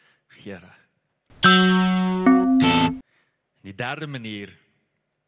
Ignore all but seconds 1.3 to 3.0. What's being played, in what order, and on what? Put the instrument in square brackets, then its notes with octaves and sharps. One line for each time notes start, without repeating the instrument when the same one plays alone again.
[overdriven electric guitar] F#3 [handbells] E6 G6
[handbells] C4
[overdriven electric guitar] E2 A4